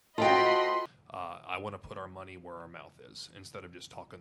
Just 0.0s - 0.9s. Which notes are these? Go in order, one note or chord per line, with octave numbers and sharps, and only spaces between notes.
F4 F#4 A4 C5 D#5 G5 B5 C6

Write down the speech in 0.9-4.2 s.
Uh, I want to put our money where our mouth is instead of just talking